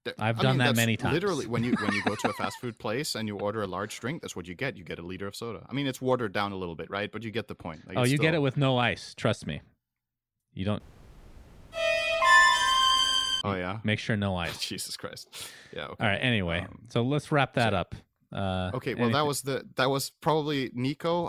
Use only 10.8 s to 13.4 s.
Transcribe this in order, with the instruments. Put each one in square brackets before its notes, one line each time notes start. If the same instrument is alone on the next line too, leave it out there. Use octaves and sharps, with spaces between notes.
[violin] D#5 E5
[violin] B5 A6 [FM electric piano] C6
[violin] G6